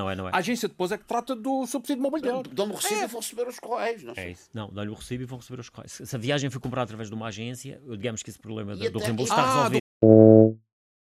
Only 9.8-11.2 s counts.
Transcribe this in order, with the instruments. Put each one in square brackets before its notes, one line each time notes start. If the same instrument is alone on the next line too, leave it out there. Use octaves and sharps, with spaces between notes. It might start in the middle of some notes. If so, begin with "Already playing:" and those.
[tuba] A2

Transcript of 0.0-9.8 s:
não é, não é. a agência depois é que trata do subsídio mobiliário. Dão-me o recibo É. e vou receber os correios. Não É isso. Não, dá-lhe o recibo e vão receber os correios. Se a viagem foi comprada através de uma agência, digamos que esse problema E do reembolso e- está Ah, resolvido.